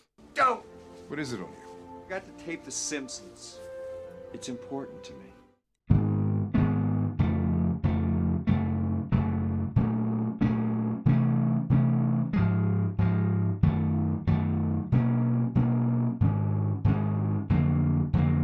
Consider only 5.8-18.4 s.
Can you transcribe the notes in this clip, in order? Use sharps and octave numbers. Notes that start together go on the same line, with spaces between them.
G#2 D#3 G#3 B3
G#2 D#3 G#3 B3
F2 C#3 F3 A3
F2 C#3 F3 A3
F#2 C#3 F#3 A3
F#2 C#3 F#3 A3
A#2 F#3 A3 C#4
A#2 F#3 A3 C#4
C3 E3 A3 C#4
C3 E3 A3 C#4
G#2 F3 G#3
G#2 F3 G#3
F#2 D#3 F#3 A3
F#2 D#3 F#3 A3
B2 F#3 A#3 C#4
B2 F#3 A#3 C#4
G#2 D#3 G#3 C#4
G#2 D#3 G#3 C#4
F2 D3 F#3 A#3
F2 D3 F#3 A#3